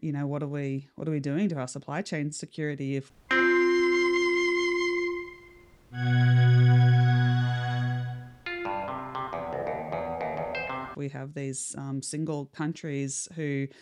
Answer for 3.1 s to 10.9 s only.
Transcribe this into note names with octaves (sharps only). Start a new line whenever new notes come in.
C4 F4 C6
B2 F#5 G#6
F4
G2
C3
C3
E2
C2
D#2
E2
D#2
E2
C5
C3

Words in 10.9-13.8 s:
we have these um, single countries who